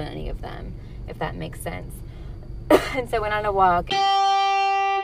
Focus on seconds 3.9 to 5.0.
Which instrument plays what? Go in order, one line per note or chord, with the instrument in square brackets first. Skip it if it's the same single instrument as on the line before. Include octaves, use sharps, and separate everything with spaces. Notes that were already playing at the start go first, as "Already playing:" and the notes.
[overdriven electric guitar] G4